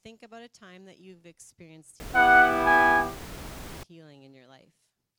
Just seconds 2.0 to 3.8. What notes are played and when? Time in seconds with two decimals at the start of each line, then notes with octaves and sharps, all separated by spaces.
2.14 B3 E4 G4 F#5
2.64 G#5